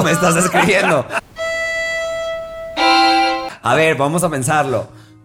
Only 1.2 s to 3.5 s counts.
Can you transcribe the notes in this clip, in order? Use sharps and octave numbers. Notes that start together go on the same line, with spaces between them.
E5
E4 C5 G5 F6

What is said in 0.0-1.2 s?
tú, me estás escribiendo.